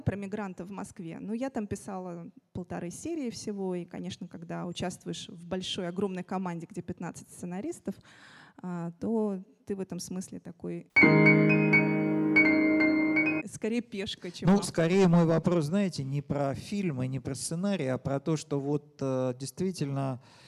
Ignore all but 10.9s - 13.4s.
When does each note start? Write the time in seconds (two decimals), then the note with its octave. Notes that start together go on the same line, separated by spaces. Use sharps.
10.96 C#7
11.01 D#3 G#3 C7
11.26 C#7
11.49 D#7
11.73 C#7
12.36 C#7
12.45 C7
12.80 C7
13.16 C#7
13.26 D#7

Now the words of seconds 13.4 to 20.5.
скорее пешка, чем Ну, автор. скорее мой вопрос, знаете, не про фильмы, не про сценарий, а про то, что вот э, действительно,